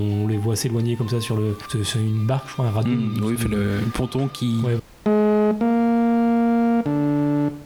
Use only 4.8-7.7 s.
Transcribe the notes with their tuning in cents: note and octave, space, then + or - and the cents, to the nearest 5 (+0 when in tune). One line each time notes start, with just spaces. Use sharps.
G#3 +30
A#3 +0
D3 -10